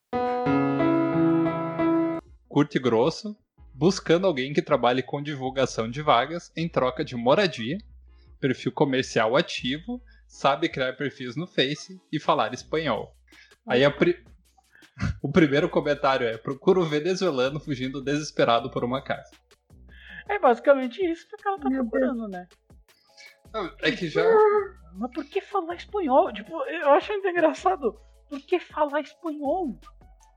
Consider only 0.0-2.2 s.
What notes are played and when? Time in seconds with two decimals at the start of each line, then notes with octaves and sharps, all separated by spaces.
0.13 B3
0.46 C#3
0.79 E4
1.13 E3
1.46 E4
1.79 E4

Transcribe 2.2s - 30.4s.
curto e grosso, buscando alguém que trabalhe com divulgação de vagas em troca de moradia, perfil comercial ativo, sabe criar perfis no Face e falar espanhol. Aí a pri- o primeiro comentário é: procura o venezuelano fugindo desesperado por uma casa. É basicamente isso que o cara tá Meu Deus. procurando, né? É que já. Mas por que falar espanhol? Tipo, eu acho ainda engraçado. Por que falar espanhol?